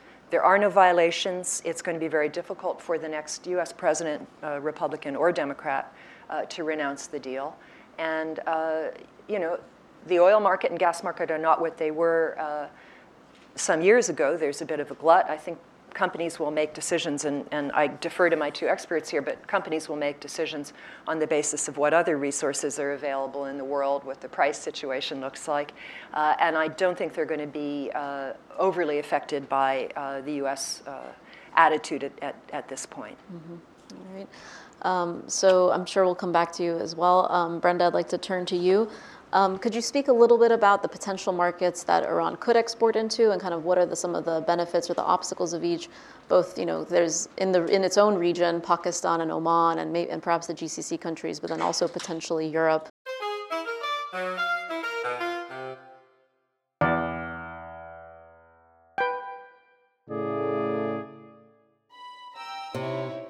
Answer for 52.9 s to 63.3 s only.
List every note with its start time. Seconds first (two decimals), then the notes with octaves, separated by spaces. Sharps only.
53.06 C5
53.20 G#4
53.50 E4
53.66 A#4
53.81 D5
54.13 F#3
54.38 F5
54.68 E4
54.83 A#4
55.04 B2
55.19 F4
55.49 C3
56.81 E2 D5
58.98 B4 G5
60.10 A2 C#3 A3 G#4 D5
61.93 B5
62.36 G5 A#5 E6
62.74 C3 D#4 E4 C#5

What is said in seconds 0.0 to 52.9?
there are no violations, it's going to be very difficult for the next US president, uh, Republican or Democrat, uh, to renounce the deal. And, uh, you know, the oil market and gas market are not what they were uh, some years ago. There's a bit of a glut. I think companies will make decisions, and, and I defer to my two experts here, but companies will make decisions on the basis of what other resources are available in the world, what the price situation looks like. Uh, and I don't think they're going to be uh, overly affected by uh, the US uh, attitude at, at, at, this point. Mm-hmm. All right. Um, so I'm sure we'll come back to you as well. Um, Brenda, I'd like to turn to you. Um, could you speak a little bit about the potential markets that Iran could export into, and kind of what are some of the benefits or the obstacles of each? Both, you know, there's in its own region, Pakistan and Oman, and perhaps the GCC countries, but then also potentially Europe.